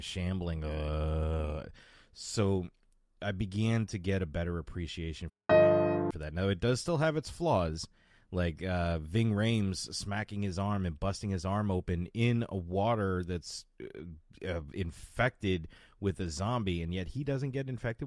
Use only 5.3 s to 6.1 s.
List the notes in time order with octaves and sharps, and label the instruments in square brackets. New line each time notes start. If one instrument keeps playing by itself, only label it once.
[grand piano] G2 D3 F3 [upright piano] D#5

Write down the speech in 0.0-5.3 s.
shambling. Uh, so I began to get a better appreciation